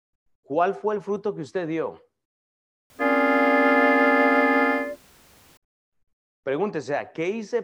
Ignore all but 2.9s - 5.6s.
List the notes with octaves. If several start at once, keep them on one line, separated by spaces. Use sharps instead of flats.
A#3 C4 C#4 F4 G#4 D5